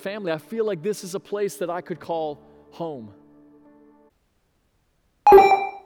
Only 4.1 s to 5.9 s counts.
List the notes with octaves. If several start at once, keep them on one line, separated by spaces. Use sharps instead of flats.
G#5
G4
G5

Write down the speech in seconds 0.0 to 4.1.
family. I feel like this is a place that I could call home.